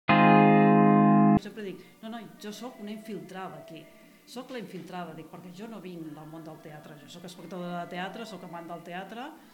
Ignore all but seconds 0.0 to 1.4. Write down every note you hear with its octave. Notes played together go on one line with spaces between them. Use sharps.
D#3 G#3 C4 F4 G#4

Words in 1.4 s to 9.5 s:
i sempre dic, no, no, jo sóc una infiltrada aquí, sóc la infiltrada, dic, perquè jo no vinc del món del teatre, jo sóc espectadora de teatre, sóc amant del teatre,